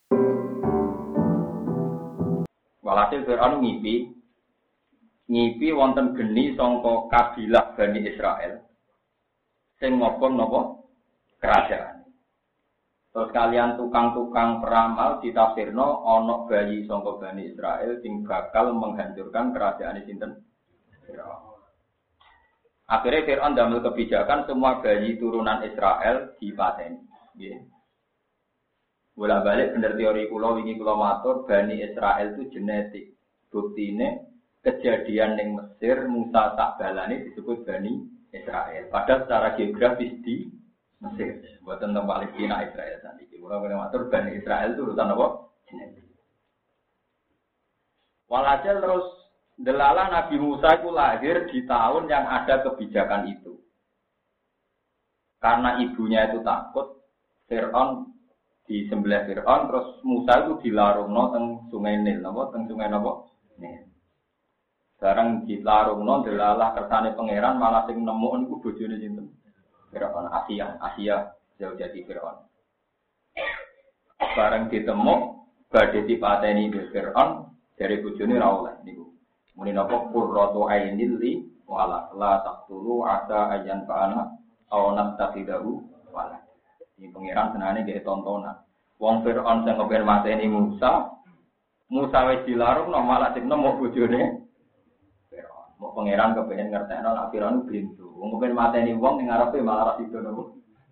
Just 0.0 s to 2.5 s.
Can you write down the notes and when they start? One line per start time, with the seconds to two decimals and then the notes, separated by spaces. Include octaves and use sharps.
0.11 B2 G3 C4 G4 C5
0.63 D2 D3 G3
1.15 F2 E3 A3 D4
1.66 C3 E3 B3
2.18 F2 C3 E3 G3 B3